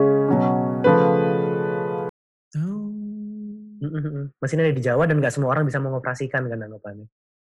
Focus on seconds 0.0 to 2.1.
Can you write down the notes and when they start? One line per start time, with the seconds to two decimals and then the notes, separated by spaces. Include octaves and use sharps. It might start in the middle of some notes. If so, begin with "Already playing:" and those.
Already playing: C#3 G#3 C#4
0.28 B2 F#3 C#4
0.84 C#3 F3 A3 B4